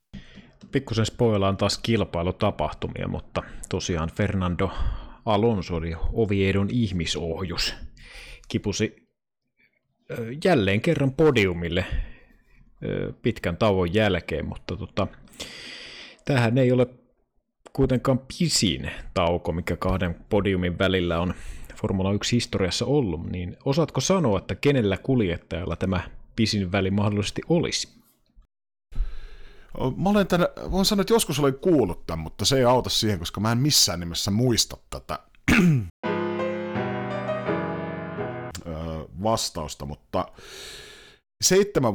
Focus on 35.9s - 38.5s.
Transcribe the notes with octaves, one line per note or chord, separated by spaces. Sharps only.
G#2 F3 G#3 B4
C5
C#2 B2 G3
D5
D#5
F#2 C#3 E3 G#3 D5
C#2 B2 G#3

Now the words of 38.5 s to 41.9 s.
vastausta, mutta seitsemän